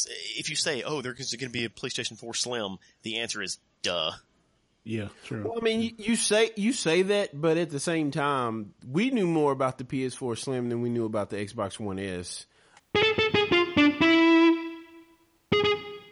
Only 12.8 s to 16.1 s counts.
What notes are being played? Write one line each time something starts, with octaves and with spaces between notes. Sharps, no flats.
G#4
A4
A4
G#4
F4
D4
E4
G#4
G#4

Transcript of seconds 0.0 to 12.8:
if you say, "Oh, there's going to be a PlayStation 4 Slim," the answer is "Duh." Yeah, true. Well, I mean, you, you say you say that, but at the same time, we knew more about the PS4 Slim than we knew about the Xbox One S.